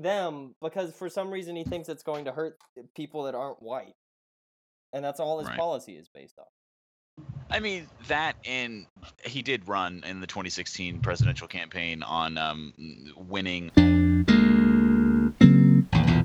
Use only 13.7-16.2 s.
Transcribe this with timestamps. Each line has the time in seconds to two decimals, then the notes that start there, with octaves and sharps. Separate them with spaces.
13.77 F2 D4
14.28 D2 G#3 A#3
15.41 C#3 F#3 A#3 C4
15.92 A1 D#2
16.07 B1 E2 A#2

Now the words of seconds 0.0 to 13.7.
them because for some reason he thinks it's going to hurt people that aren't white, and that's all his Right. policy is based on. I mean that, and he did run in the 2016 presidential campaign on um, winning